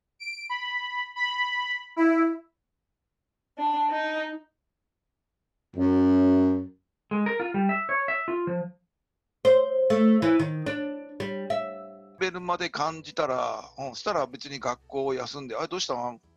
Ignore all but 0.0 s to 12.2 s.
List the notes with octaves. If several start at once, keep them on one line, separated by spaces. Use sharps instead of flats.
D7
B5
B5
E4
D4
D#4
F#2
G#3
A#4
F4
G3
E5
C#5
E5
F4
F3
C5
A3
E3
D#3
D4
G3
E5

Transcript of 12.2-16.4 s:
ベルまで感じたら、うん、そしたら別に学校を休んで、あどうしたの？